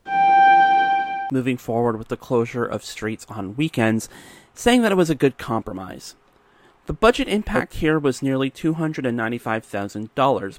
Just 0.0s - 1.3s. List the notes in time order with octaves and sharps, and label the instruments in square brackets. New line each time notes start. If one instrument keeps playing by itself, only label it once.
[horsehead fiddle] G5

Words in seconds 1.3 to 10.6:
moving forward with the closure of streets on weekends, saying that it was a good compromise. The budget impact here was nearly $295,000,